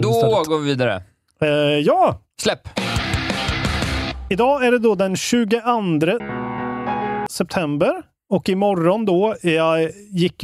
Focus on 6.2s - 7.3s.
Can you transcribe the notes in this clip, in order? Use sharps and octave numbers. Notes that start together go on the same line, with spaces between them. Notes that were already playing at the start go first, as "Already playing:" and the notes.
Already playing: C#2
B2
B2
C#2 G#5
G#4